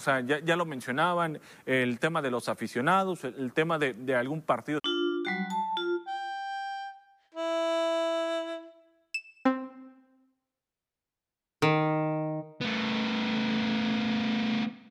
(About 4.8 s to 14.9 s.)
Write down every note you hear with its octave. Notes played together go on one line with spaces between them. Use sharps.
D4 F4
F#3 G3 F#4
A5
F4
G5
E4
E7
C4
D#3
A3 B3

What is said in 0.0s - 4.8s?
O sea, ya, lo mencionaban, el tema de los aficionados, el, tema de, algún partido